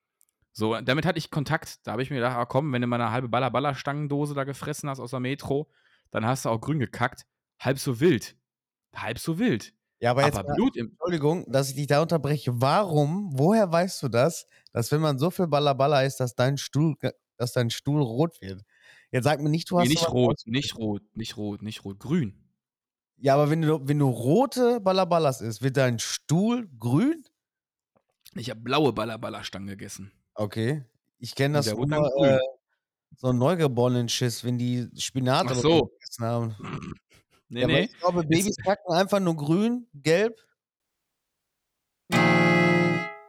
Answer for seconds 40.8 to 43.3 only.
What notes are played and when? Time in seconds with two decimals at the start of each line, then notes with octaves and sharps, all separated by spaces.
42.12 A#2 D#3 F3 G#4 E5